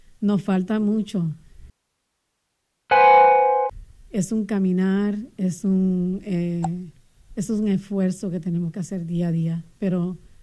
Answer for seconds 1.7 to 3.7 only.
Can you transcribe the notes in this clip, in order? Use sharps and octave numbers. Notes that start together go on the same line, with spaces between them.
B4 C5 F#5 G#5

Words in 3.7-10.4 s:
Es un caminar, es un eh, es un esfuerzo que tenemos que hacer día a día, pero